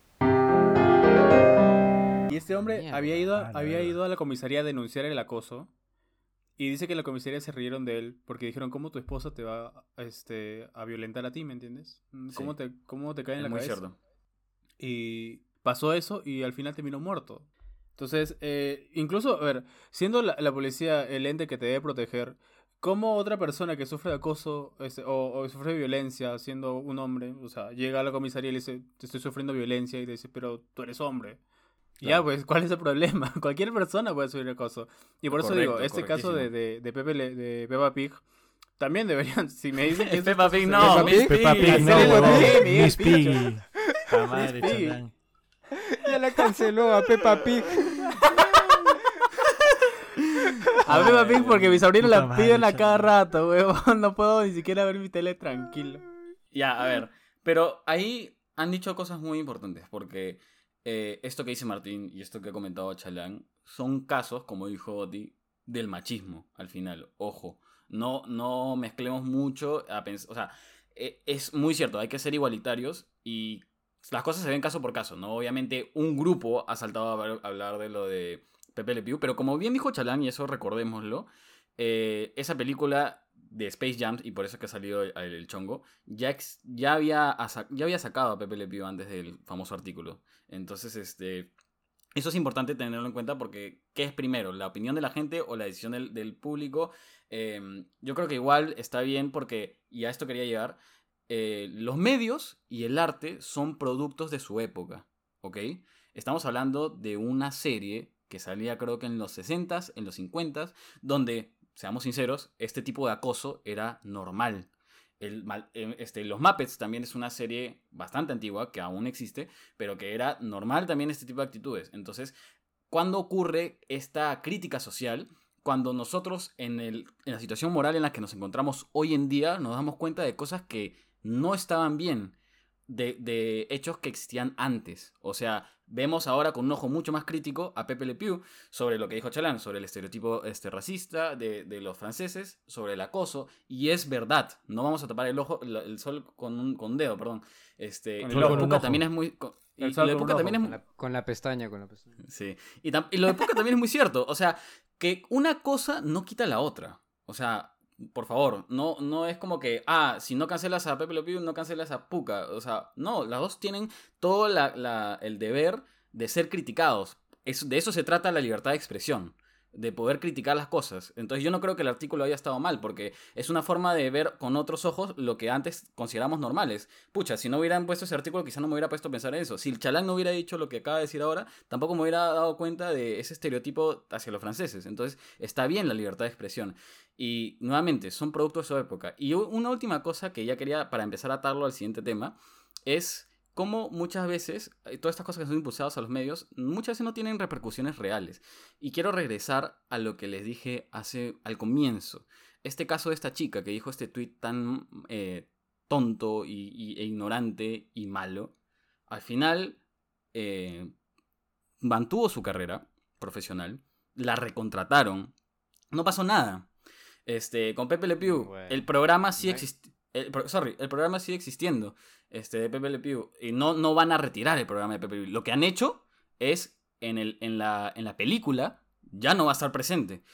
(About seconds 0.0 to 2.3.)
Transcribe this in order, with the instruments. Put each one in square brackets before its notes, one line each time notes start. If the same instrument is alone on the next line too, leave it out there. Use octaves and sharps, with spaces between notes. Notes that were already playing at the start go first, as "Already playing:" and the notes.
[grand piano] C3 G4
F3 G#3 G4
C3 F4 G#4
G4
F3 G#3 G4 A#4
A#4 C#5
C3 C5 D#5
G3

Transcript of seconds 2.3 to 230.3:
Y este hombre Mierda. había ido, la había ido a la comisaría a denunciar el acoso. Y dice que en la comisaría se rieron de él porque dijeron, ¿cómo tu esposa te va este, a violentar a ti, me entiendes? ¿Cómo, Sí. te, cómo te cae en Es la muy cabeza? cierto. Y pasó eso y al final terminó muerto. Entonces, eh, incluso, a ver, siendo la, la policía el ente que te debe proteger, ¿cómo otra persona que sufre de acoso este, o, o sufre violencia siendo un hombre, o sea, llega a la comisaría y le dice, te estoy sufriendo violencia y te dice, pero tú eres hombre? Ya, pues, ¿cuál es el problema? Cualquier persona puede sufrir acoso. Y por eso digo, este caso de, de, de Pepe Le- de Peppa Pig, también deberían, si me dicen que Es es Peppa Pig, no, Peppa. Pig, no, Miss dice, Piggy. La canceló a Peppa Pig. A Peppa Pig porque mis sobrinos la piden a cada rato, huevón. No puedo ni siquiera ver mi tele tranquilo. Ya, a ver. Pero ahí han dicho cosas muy importantes, porque eh, esto que dice Martín y esto que ha comentado Chalán son casos, como dijo Oti, del machismo, al final. Ojo, no, no mezclemos mucho a pens- O sea, eh, es muy cierto, hay que ser igualitarios y las cosas se ven caso por caso, ¿no? Obviamente un grupo ha saltado a hablar de lo de Pepe Le Pew, pero como bien dijo Chalán, y eso recordémoslo, eh, esa película de Space Jam, y por eso es que ha salido el, chongo, ya, ya, había, ya había sacado a Pepe Le Pew antes del famoso artículo. Entonces, este... Eso es importante tenerlo en cuenta porque, ¿qué es primero? ¿La opinión de la gente o la decisión del, del público? Eh, yo creo que igual está bien porque, y a esto quería llegar, eh, los medios y el arte son productos de su época, ¿ok? Estamos hablando de una serie que salía creo que en los 60s, en los 50s, donde, seamos sinceros, este tipo de acoso era normal. Eh, este, los Muppets también es una serie bastante antigua, que aún existe, pero que era normal también este tipo de actitudes. Entonces, ¿cuándo ocurre esta crítica social? Cuando nosotros en la situación moral en la que nos encontramos hoy en día nos damos cuenta de cosas que no estaban bien, de, de hechos que existían antes. O sea, vemos ahora con un ojo mucho más crítico a Pepe Le Pew sobre lo que dijo Chalán, sobre el estereotipo este, racista de, de los franceses, sobre el acoso, y es verdad, no vamos a tapar el ojo, el, el sol con un, con dedo, perdón. Este, Con y el lo ojo. de Puka también es muy... con- y lo de Puka también es muy... la, con la pestaña, con la pestaña. Sí. Y, tam- y lo de Puka también es muy cierto. O sea, que una cosa no quita la otra. O sea, por favor, no, no es como que, ah, si no cancelas a Pepe Le Pew, no cancelas a Puka. O sea, no, las dos tienen todo la- la- el deber de ser criticados. De eso se trata la libertad de expresión. De poder criticar las cosas. Entonces yo no creo que el artículo haya estado mal, porque es una forma de ver con otros ojos lo que antes consideramos normales. Pucha, si no hubieran puesto ese artículo, quizá no me hubiera puesto a pensar en eso. Si el chalán no hubiera dicho lo que acaba de decir ahora, tampoco me hubiera dado cuenta de ese estereotipo hacia los franceses. Entonces, está bien la libertad de expresión. Y nuevamente, son productos de su época. Y una última cosa que ya quería, para empezar a atarlo al siguiente tema, es cómo muchas veces, eh, todas estas cosas que son impulsadas a los medios, muchas veces no tienen repercusiones reales. Y quiero regresar a lo que les dije hace, al comienzo. Este caso de esta chica que dijo este tweet tan eh, tonto y, y- e ignorante y malo, al final eh, mantuvo su carrera profesional, la recontrataron, no pasó nada. Este, con Pepe Le Pew, Bueno. el programa sí No hay- existe. El, sorry, el programa sigue existiendo. Este, de Pepe Le Pew. Y no, no van a retirar el programa de Pepe Le Pew. Lo que han hecho es en, el, en, la, en la película ya no va a estar presente.